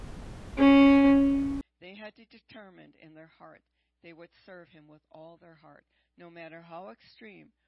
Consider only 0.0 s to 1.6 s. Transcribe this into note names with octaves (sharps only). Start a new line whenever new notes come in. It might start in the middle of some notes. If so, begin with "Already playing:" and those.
C#4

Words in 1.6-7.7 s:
They had to determine in their heart they would serve Him with all their heart, no matter how extreme